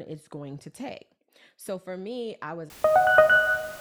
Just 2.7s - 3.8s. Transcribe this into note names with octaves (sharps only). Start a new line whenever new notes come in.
D#5
F#5
F#6
D#5
F#6